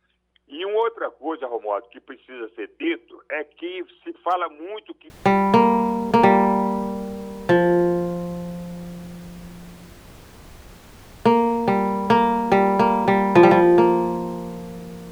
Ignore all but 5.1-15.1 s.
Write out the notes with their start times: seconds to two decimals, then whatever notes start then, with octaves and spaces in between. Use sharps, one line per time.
5.25 G3
5.54 A#3
6.14 A#3
6.23 G3
7.49 F3
11.25 A#3
11.68 G3
12.10 A#3
12.52 G3
12.79 A#3
13.08 G3
13.35 F3
13.43 G3
13.51 F3
13.78 A#3